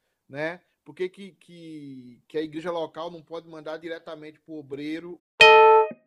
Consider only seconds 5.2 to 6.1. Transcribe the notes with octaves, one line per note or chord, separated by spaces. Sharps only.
A4 D#5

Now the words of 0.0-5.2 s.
Né? Por que, que, que, que a igreja local não pode mandar diretamente para o obreiro?